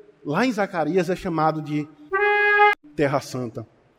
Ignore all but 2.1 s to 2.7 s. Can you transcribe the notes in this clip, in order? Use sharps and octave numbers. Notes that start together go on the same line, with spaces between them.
G4
G#4